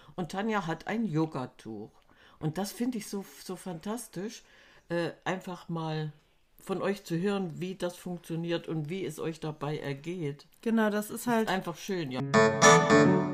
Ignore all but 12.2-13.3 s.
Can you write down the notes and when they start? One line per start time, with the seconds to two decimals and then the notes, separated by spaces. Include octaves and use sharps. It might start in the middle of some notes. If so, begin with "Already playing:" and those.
Already playing: C#3
12.34 A2
12.62 E3 B3 D4 A4
12.90 A2 D3
13.05 F#3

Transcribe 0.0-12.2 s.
Und Tanja hat ein Yogatuch. Und das finde ich so, so fantastisch, äh, einfach mal von euch zu hören, wie das funktioniert und wie es euch dabei ergeht. Genau, das ist halt, Einfach schön, ja.